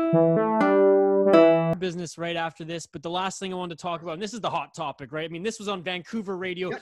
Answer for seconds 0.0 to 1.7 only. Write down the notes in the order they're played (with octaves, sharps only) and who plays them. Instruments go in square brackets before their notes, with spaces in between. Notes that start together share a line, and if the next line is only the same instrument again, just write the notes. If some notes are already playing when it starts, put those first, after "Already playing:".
Already playing: [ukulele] E4
[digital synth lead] E3
A3
[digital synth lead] G3 [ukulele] D4
[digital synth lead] G3
[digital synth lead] E3 [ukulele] E4